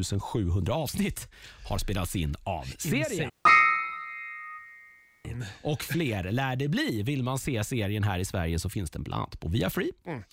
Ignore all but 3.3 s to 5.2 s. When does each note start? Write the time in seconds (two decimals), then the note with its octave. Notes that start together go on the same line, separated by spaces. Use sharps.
3.45 D#6 E6 A#6 C7 C#7 D#7